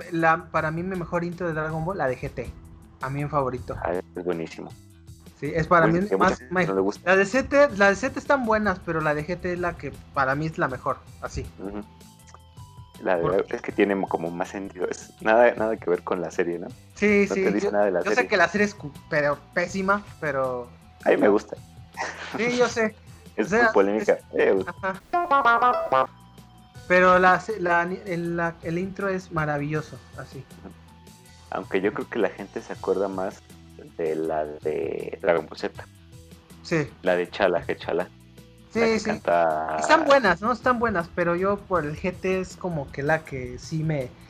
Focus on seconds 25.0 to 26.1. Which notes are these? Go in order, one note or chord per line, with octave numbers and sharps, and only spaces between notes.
F4
C#4
A#3
B3
E5
C3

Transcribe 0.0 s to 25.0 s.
la, para mí mi mejor intro de Dragon Ball? La de GT. A mí mi favorito. Ah, es buenísimo. Sí, es para mí más, La de CT, la de CT están buenas, pero la de GT es la que para mí es la mejor, así. La de, es que tiene como más sentido. Es nada, nada que ver con la serie, ¿no? Sí, sí. yo, sé que la serie es pero pésima, pero. A mí me gusta. Sí, yo sé. es muy polémica.